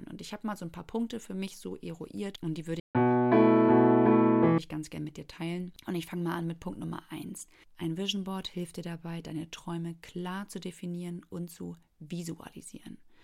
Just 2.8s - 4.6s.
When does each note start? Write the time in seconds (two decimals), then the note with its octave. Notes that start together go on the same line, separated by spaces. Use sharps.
2.95 B2
3.32 A3 E4
3.69 B2
4.05 A3 E4
4.43 E3